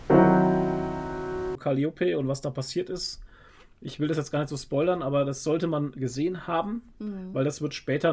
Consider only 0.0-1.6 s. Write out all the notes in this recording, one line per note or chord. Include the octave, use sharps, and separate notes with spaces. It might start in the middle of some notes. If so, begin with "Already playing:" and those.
D#3 F#3 C4 E4 F#4